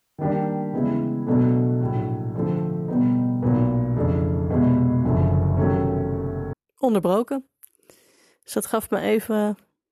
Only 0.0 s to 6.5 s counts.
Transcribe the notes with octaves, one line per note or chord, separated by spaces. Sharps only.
D#3 G3 A#3 D4 G4
C#3 E3 G#3 B3 E4
B2 F#3 A3 D4
A#1 A2 F#3
D3 F3 A3 C4
B2 G3 B3 D#4
B1 A#2 F#3 B3
F2 C#3 E3 A3 D4
C2 B2 G#3 B3
F#1 F#2 D3 F3
C3 D#3 F#3 A3 C#4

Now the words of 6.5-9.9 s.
onderbroken. Dus dat gaf me even